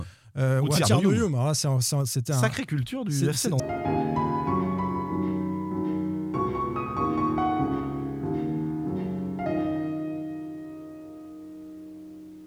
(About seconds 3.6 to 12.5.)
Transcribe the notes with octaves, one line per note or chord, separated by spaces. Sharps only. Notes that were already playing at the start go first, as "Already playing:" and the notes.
Already playing: D#2 C#3 D#5
F5
D#2 C#3 G#5
B5
F#2 C#3 C#6
B5
F#2 D#3
F#2 D#3
C#2 B2 C#6
C#6
D#6
D#2 D#3 C#6
C#6
F#5
C#2 C#3
D#2 D#3
F#2 C#3
F5
D#3 D#5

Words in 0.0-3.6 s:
Euh, un- un- c'était un, Sacrée culture du C'est- FC Nantes.